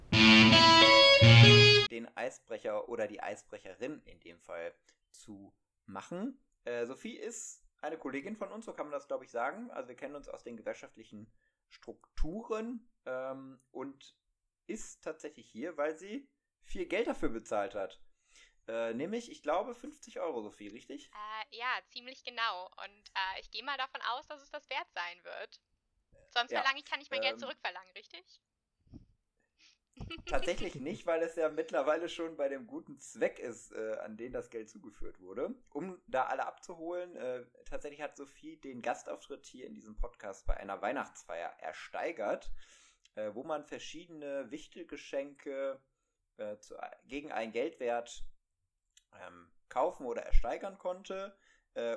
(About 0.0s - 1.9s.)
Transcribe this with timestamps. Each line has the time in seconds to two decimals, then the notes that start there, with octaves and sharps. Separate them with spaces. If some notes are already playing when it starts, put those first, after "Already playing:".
0.13 A2
0.52 E4
0.82 C#5
1.22 A#2
1.43 G#4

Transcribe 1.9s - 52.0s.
den Eisbrecher oder die Eisbrecherin in dem Fall zu machen. Äh, Sophie ist eine Kollegin von uns, so kann man das, glaube ich, sagen. Also wir kennen uns aus den gewerkschaftlichen Strukturen ähm, und ist tatsächlich hier, weil sie viel Geld dafür bezahlt hat. Äh, nämlich, ich glaube, 50 Euro, Sophie, richtig? Äh, ja, ziemlich genau. Und äh, ich gehe mal davon aus, dass es das wert sein wird. Sonst ja, verlange ich, kann ich mein ähm, Geld zurückverlangen, richtig? Tatsächlich nicht, weil es ja mittlerweile schon bei dem guten Zweck ist, äh, an den das Geld zugeführt wurde. Um da alle abzuholen, äh, tatsächlich hat Sophie den Gastauftritt hier in diesem Podcast bei einer Weihnachtsfeier ersteigert, äh, wo man verschiedene Wichtelgeschenke äh, zu, gegen einen Geldwert ähm, kaufen oder ersteigern konnte. Äh,